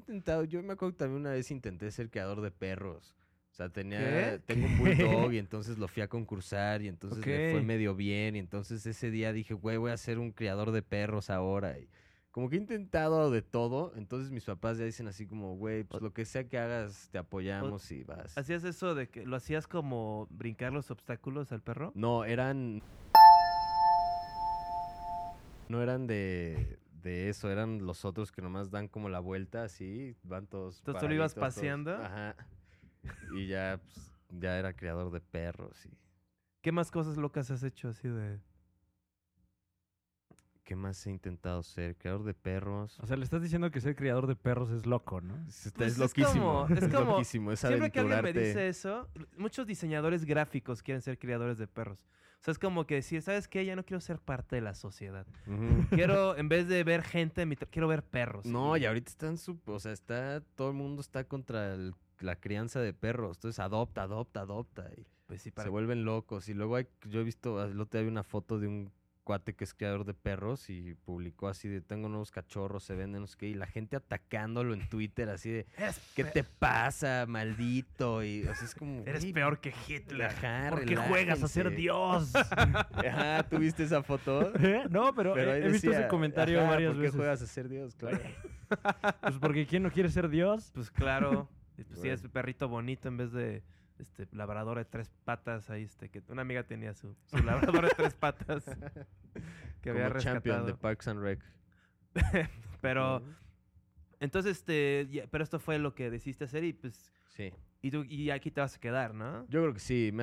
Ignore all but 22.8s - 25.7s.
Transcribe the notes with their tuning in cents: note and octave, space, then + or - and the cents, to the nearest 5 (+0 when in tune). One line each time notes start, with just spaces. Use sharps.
F5 +0 A5 +0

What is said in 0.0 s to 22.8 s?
intentado... Yo me acuerdo que también una vez intenté ser creador de perros. O sea, tenía... ¿Qué? Tengo un bulldog y entonces lo fui a concursar y entonces me fue medio bien. Y entonces ese día dije, güey, voy a ser un criador de perros ahora. Y como que he intentado de todo. Entonces mis papás ya dicen así como, güey, pues lo que sea que hagas, te apoyamos y vas. ¿Hacías eso de que lo hacías como brincar los obstáculos al perro? No, eran,